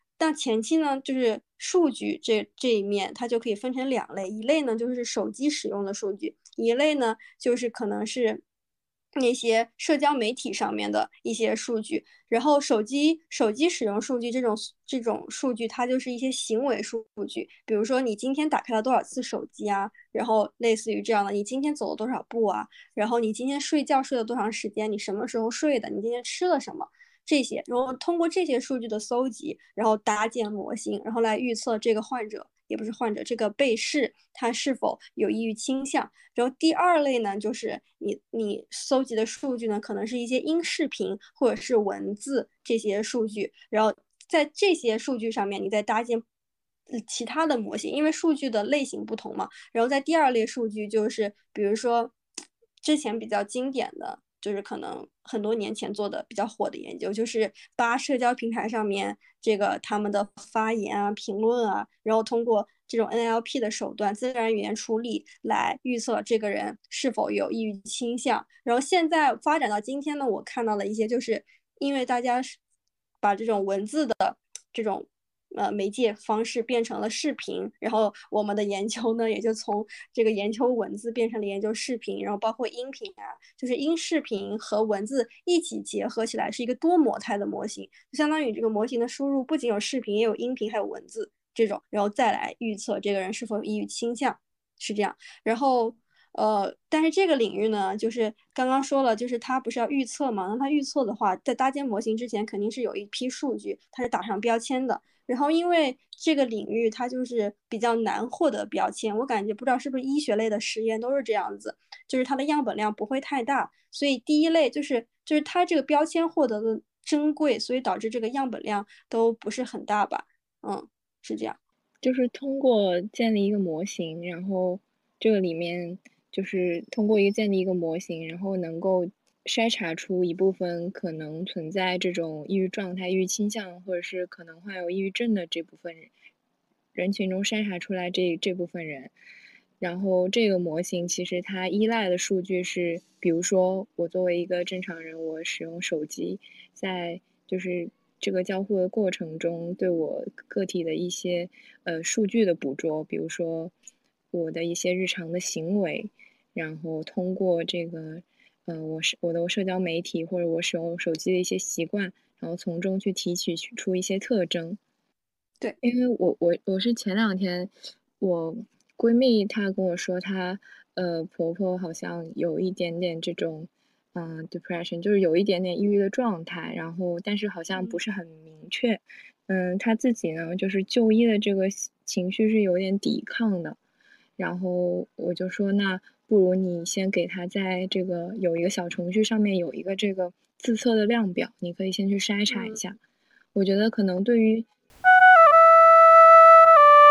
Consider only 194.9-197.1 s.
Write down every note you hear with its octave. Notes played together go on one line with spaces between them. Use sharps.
F#5
F#5
E5
D5
E5
E5
D5